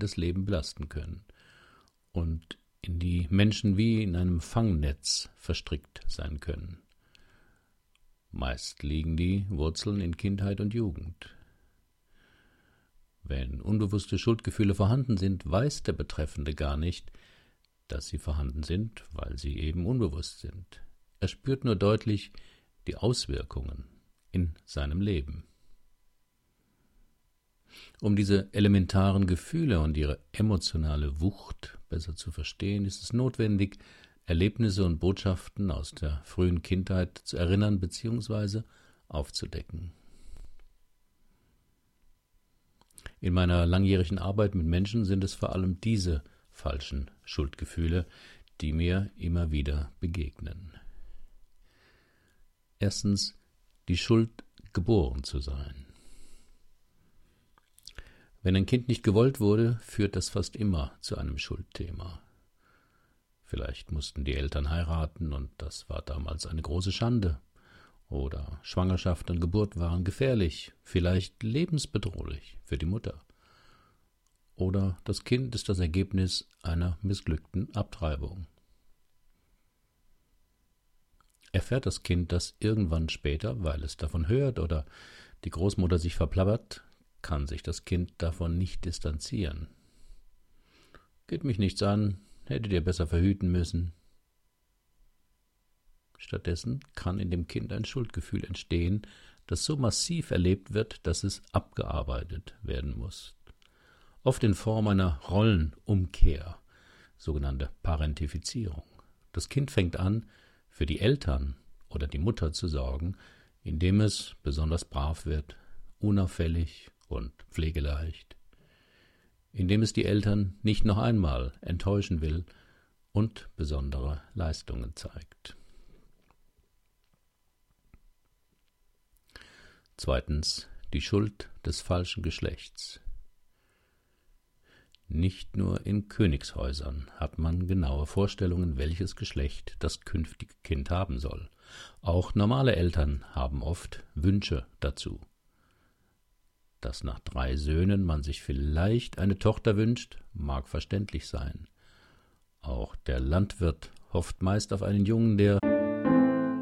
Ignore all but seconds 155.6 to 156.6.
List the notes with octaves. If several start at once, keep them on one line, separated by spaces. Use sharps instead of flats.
A2 D4
E3 C4